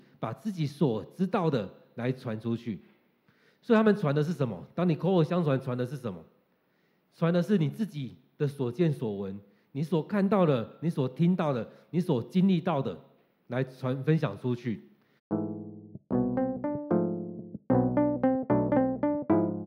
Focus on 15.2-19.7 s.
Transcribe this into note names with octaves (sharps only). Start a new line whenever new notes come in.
G#2 E3 A3
C2 B2 B3
C4
D4
G#2 F3 A3
B1 B2 B3 C4
D4
C4
B1 B2 A3 D4
D4
C4
D4
G#2 F3 G#3 E4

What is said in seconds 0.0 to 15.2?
把自己所知道的来传出去。所以他们传的是什么？当你口耳相传，传的是什么？传的是你自己的所见所闻，你所看到的，你所听到的，你所经历到的，来传分享出去。